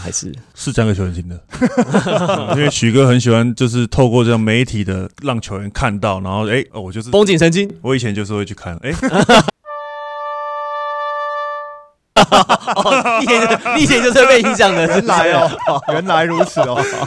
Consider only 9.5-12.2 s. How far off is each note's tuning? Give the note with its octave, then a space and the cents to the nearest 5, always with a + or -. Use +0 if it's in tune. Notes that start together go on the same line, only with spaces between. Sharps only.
D5 -5 A5 +15